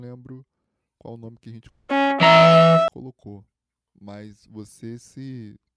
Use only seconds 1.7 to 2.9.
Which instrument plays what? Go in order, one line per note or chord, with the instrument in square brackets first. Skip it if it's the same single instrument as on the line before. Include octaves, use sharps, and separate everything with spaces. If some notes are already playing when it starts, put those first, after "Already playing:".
[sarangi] C#4
[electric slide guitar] E3 A#5 [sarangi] E5